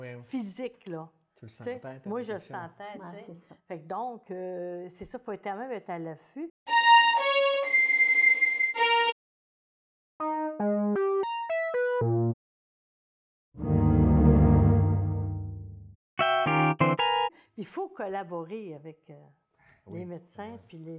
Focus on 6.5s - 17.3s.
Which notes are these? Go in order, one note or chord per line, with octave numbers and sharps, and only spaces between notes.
A#5
C#5
C7
A#4
D#4
G#3
G4
A#5
E5
B4
A#2
D2 G2 D#3 A#3
F#4 E5 G5
D#3 C#4 F4 G4 A#4
D3 E3 C4 C5
A#4 B4 G#5 A#5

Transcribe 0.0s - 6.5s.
physiques, là. Tu le sentais, ta Moi, je le sentais. tu Ouais. Fait que donc, euh, c'est ça, il faut quand même être à l'affût.